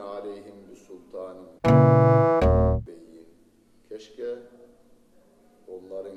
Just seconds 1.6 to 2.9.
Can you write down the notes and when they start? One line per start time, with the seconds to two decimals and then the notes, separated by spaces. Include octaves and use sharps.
1.65 A#2 C#3 E3
2.41 D1 F#2 A3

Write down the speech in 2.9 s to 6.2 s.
beyyin. Keşke onların